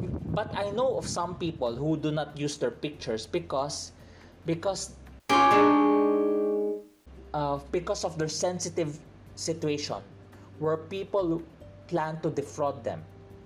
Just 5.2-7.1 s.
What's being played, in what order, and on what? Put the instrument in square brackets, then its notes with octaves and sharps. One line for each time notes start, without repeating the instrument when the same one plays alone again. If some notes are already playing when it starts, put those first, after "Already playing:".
[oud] C#4 F4 [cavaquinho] G4 C#5 G#5
[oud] G#3 D4 D#4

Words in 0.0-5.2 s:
But i know of some people who do not use their pictures because because